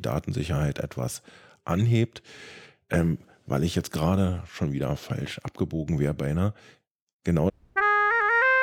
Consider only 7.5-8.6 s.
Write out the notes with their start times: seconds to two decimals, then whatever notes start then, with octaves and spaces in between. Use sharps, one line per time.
7.76 G4
7.81 G#4
8.11 A#4
8.21 G#4
8.30 A#4
8.42 C5